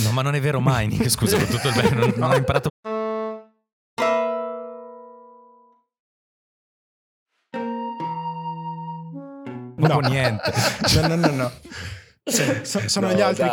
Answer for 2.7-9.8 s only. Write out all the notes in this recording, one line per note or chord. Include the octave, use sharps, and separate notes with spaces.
A3
A#3 B4 E5
A#3 C4 A#5
E3
C#4
B2